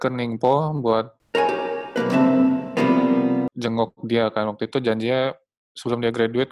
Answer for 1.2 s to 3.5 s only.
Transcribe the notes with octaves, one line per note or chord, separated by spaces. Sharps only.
A#4 C#5 F#5 G#5
G4
B1 B2 A#3 B4
G2 C#3 C4 E5 A5
C3 D#3 F3 G3 A#3 B3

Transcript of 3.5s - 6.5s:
jenguk dia kan. Waktu itu janjinya sebelum dia graduate